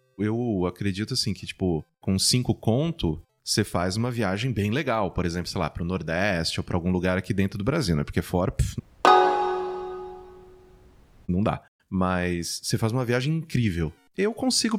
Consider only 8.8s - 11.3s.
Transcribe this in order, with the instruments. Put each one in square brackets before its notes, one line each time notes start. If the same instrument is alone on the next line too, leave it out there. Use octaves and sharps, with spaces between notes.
[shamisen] F#3 G#4